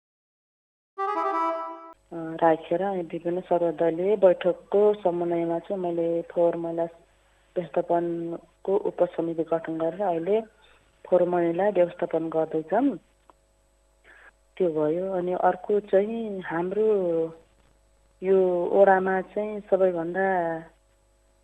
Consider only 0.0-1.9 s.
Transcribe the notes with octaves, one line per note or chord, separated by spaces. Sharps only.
G4
G#4
E4
G4
E4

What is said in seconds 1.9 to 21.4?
राखेर अनि विभिन्न सर्वदलीय बैठकको समन्वयमा चाहिँ मैले फोहोर मैला व्यवस्थापनको उपसमिति गठन गरेर अहिले फोहोर मैला व्यवस्थापन गर्दैछौँ त्यो भयो। अनि अर्को चाहिँ हाम्रो यो ओडामा चाहिँ सबैभन्दा